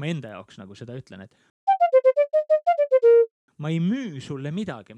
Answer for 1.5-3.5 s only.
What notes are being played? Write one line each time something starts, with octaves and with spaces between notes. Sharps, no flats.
G5
F5
C5
C5
D5
D#5
D#5
F5
D5
C5
A#4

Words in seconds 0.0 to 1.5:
ma enda jaoks nagu seda ütlen, et